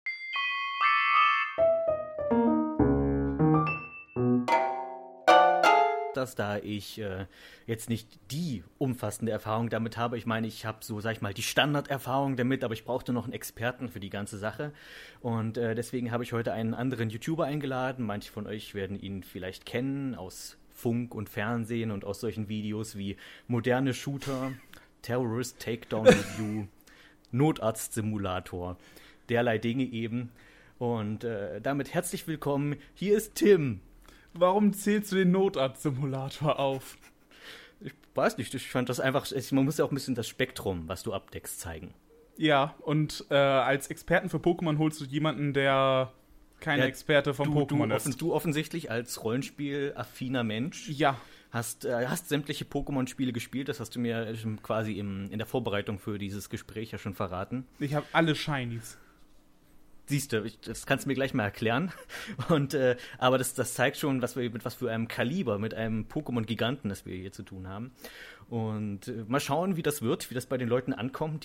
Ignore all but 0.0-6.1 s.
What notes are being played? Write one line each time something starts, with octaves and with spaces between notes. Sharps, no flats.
C7
C#6 B6 D#7 G7
D6 E6 G6 A6 C7 C#7
C#6 D#6 E7 G7
E5
D#5
D5
A#3
D#4
C#2
D#3
D6
E7
B2
C3 F#3
F3 D5 F#5
G#4 A4 F5